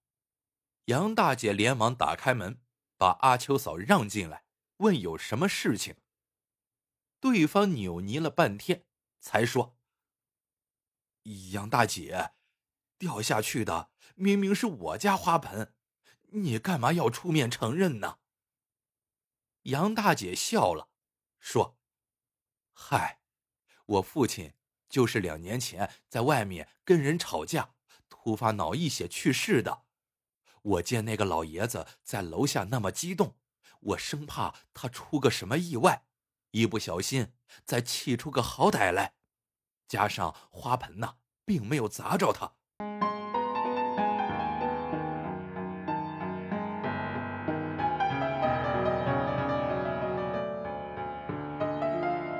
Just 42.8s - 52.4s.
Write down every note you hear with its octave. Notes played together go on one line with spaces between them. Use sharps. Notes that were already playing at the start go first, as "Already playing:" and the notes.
Already playing: G#3
G#3 C6
B3 A#5
A5
B3
A5
G#3 G#5
G5
D#2
G#5
B3 A5
D#3
F#2
F#2
D#3 A5
F#2
G#3
G1
G1
D#3
D2 G#5
G5
C#3
E5
E1 D#5
D5
F#3
D#5
C#3 C#5
D5
C#3
D5
F#3 D#5
E5
F#3 D#5
D5
A3 D5
D2
D2
D3
D3 D#5
E5
F3
F5